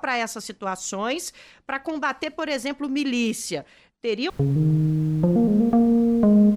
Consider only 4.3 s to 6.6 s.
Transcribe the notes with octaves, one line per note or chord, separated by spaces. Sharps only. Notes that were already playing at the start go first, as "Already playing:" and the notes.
C#3
D#3
F3
A#3
G#3
A#3
A#3
G#3